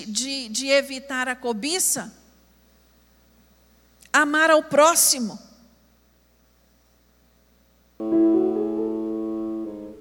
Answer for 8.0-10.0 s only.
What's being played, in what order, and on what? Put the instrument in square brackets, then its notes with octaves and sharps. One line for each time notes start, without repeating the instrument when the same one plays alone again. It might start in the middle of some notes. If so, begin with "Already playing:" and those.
Already playing: [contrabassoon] A2
[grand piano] E4
F#4
G#4
A4
[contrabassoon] G#2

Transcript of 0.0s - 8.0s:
de, de evitar a cobiça amar ao próximo.